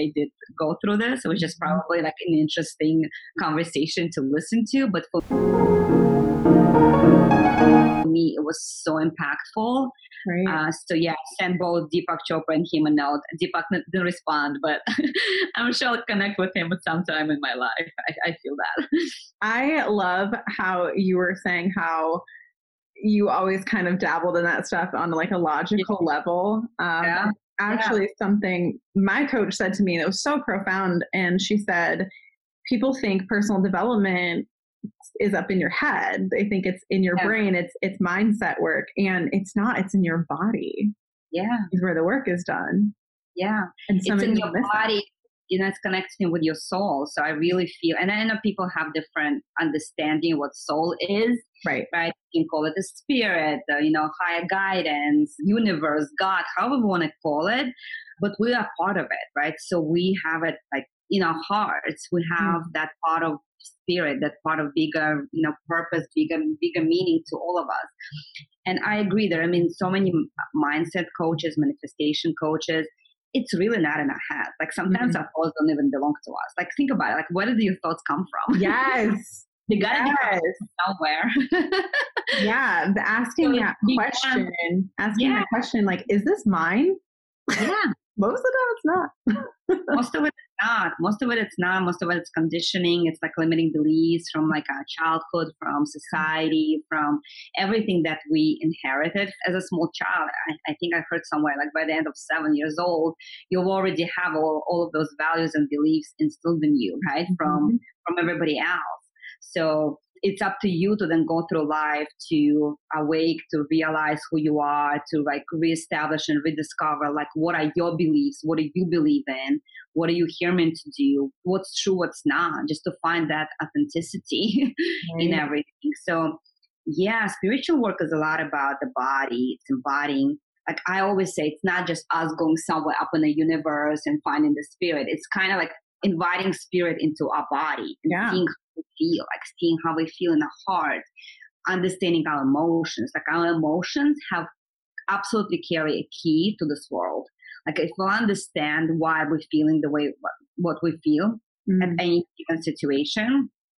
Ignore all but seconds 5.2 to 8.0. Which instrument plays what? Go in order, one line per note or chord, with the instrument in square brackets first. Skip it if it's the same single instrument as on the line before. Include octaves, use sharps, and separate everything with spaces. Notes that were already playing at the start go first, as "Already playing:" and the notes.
[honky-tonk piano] A#2 F#3 C4 G#4
A#4
F2 G#4
C#3 F3 A#3
D#2
C#3 F3 A#3 D#4
D#2 A#4
C#5
C#3 F3 A#3 D#4
G#2 G#5
F#5
D#3 A#3 D#4 G#5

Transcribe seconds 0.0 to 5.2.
they did go through this. It was just mm-hmm. probably like an interesting conversation to listen to. But for